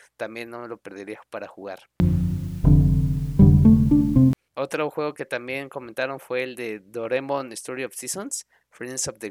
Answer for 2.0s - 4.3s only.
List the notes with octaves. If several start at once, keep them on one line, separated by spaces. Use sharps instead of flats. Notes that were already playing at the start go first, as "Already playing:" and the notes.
Already playing: G1 F2 D3 F3
F1 F2 D3
F1 F2 D3 G3
A3
D4
C3 C4